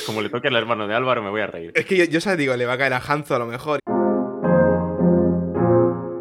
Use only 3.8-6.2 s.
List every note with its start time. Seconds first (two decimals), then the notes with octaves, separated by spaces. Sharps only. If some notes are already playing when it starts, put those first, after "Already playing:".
3.87 C3 G#3 F4
4.43 F2 D#3 A#3 G#4 C5
4.98 F2 C3 F3 G#3 F4
5.55 A#2 F3 C4 G#4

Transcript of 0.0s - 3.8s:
Como le toque al hermano de Álvaro, me voy a reír. Es que yo, yo sabes, digo, le va a caer a Hanzo a lo mejor